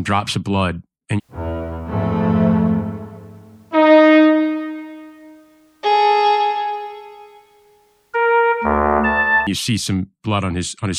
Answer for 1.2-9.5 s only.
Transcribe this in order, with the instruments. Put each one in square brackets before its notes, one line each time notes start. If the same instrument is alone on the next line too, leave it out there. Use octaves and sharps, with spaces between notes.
[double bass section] E2
F2 G#2 A3
[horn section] D#4
[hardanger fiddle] G#4 A4
[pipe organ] A#4
D2
A5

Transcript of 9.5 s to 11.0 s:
you see some blood on his on his